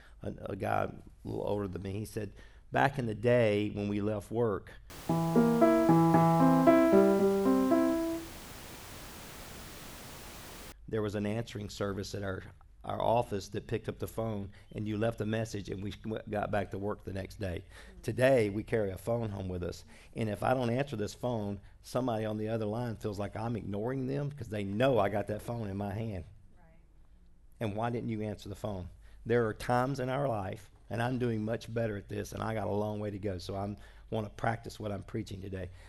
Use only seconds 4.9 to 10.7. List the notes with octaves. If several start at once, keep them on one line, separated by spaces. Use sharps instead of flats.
E3
A#3
E4
E3
E3
C4
E4
G3
G3
C4
E4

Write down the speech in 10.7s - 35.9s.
there was an answering service at our our office that picked up the phone and you left a message and we got back to work the next day. Today, we carry a phone home with us. And if I don't answer this phone, somebody on the other line feels like I'm ignoring them because they know I got that phone in my hand. Right. And why didn't you answer the phone? There are times in our life, and I'm doing much better at this, and I got a long way to go. So I want to practice what I'm preaching today.